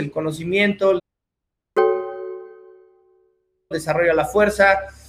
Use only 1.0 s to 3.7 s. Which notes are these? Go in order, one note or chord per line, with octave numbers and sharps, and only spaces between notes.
F#4 A4 C#5 G5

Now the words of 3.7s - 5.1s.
desarrollo de la fuerza,